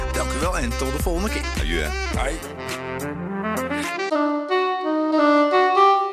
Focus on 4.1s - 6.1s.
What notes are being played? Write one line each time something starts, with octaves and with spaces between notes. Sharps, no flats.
D#4
D4
F#4
D#4
D#4
D4
F#4
G4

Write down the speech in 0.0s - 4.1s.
Dank u wel en tot de volgende keer. Adieu. Bye.